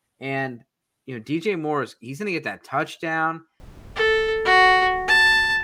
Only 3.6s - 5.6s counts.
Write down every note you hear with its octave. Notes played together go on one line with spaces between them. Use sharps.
A4
F#4
A5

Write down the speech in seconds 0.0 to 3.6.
And, you know, DJ Moore is he's going to get that touchdown.